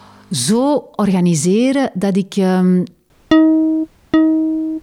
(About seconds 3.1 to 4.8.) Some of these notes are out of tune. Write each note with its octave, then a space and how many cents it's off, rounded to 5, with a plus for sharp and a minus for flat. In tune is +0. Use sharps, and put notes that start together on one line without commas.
D#4 +30
D#4 +30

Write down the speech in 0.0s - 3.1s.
zo organiseren dat ik... Um,